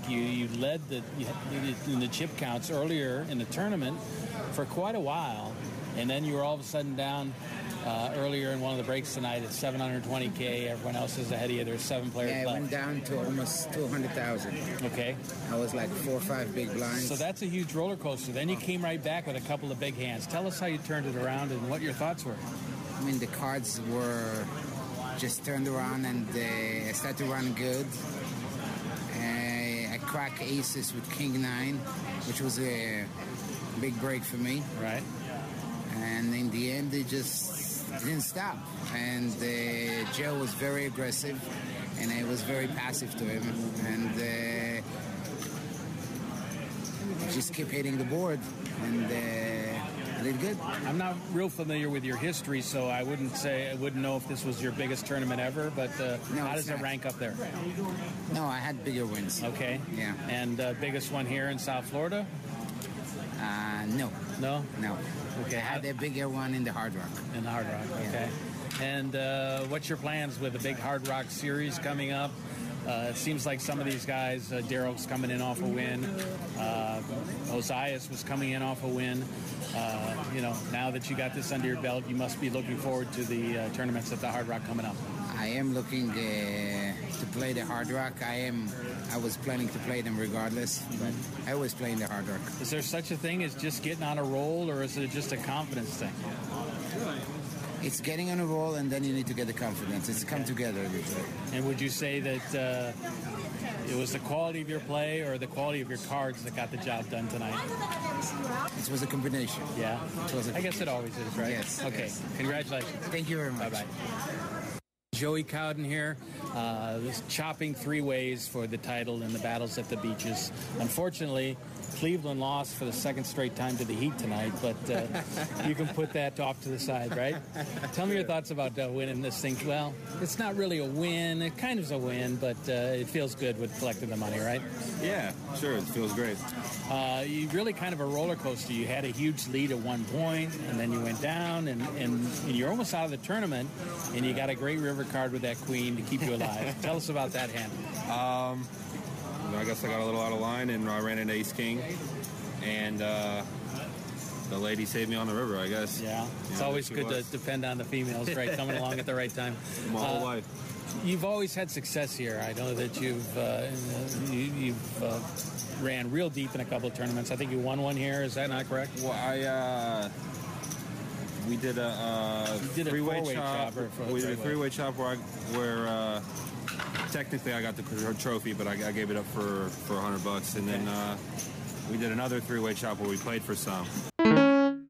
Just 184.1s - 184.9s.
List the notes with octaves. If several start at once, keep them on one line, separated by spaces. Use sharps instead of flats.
E4
A3
D#3
C#4